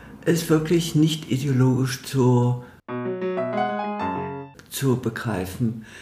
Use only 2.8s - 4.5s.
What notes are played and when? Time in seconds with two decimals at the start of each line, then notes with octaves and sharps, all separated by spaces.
2.88 B2
3.05 F#3
3.21 F#3
3.37 B2 E5
3.53 G#3 F#5
3.69 G#3
3.79 G#3 G#5
3.99 F#2 A5
4.15 C#3